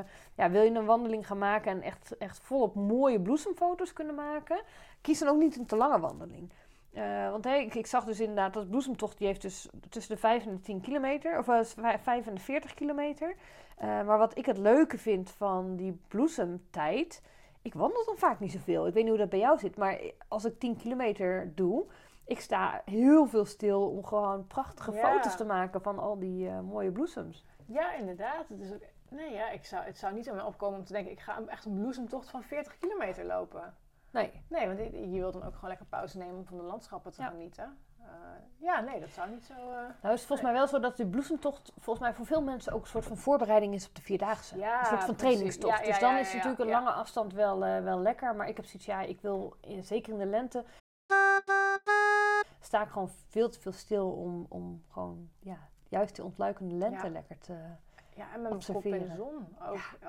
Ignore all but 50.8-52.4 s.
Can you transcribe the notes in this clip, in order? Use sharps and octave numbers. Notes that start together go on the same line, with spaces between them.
G4
G4
G#4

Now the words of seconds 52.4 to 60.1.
sta ik gewoon veel te veel stil om, om gewoon, ja, juist die ontluikende lente lekker te... Ja, en met mijn kop in de zon ook.